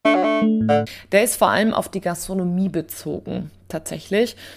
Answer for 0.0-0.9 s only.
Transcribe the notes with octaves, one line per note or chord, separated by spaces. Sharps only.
A3 D4
F#3
A3 D4
A3
A2
D3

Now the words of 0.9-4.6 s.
der ist vor allem auf die Gastronomie bezogen, tatsächlich.